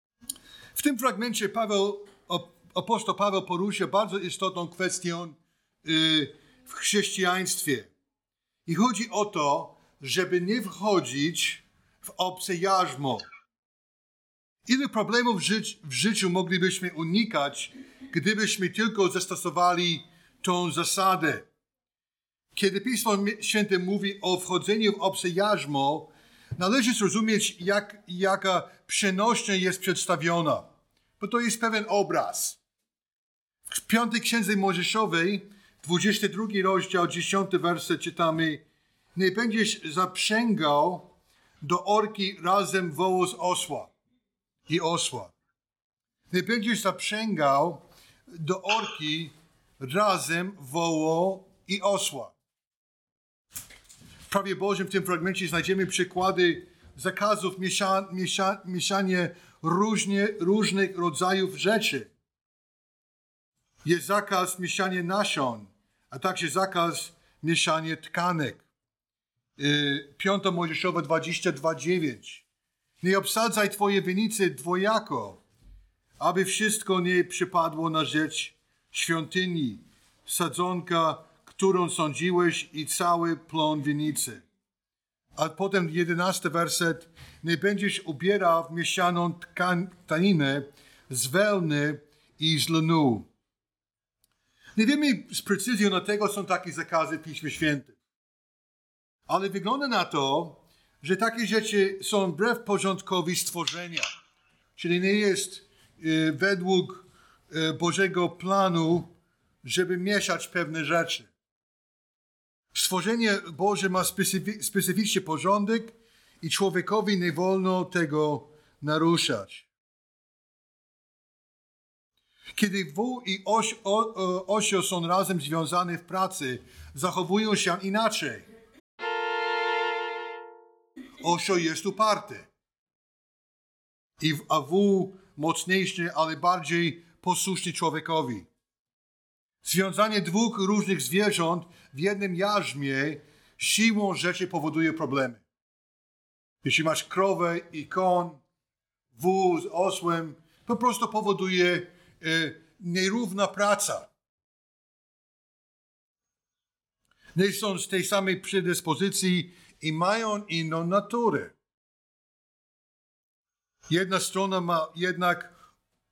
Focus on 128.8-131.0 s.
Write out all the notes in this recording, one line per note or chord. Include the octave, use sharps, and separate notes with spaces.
F4 A4 A#4